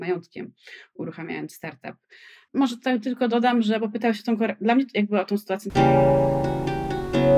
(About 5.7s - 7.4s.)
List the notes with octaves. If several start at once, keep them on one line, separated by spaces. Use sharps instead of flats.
C#3 E3 G3 A#3 G4
F#4
G4
F#4
C#3 F#3 B3 E4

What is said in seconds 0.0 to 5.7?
majątkiem, uruchamiając startup. Może tak tylko dodam, że bo pytał się tą, dla mnie jakby o tą sytuację